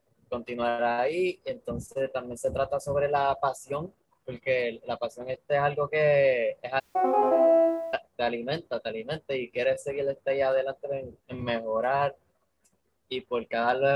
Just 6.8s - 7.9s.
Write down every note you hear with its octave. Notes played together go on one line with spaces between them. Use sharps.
F#4
C4
G#4
C4
E4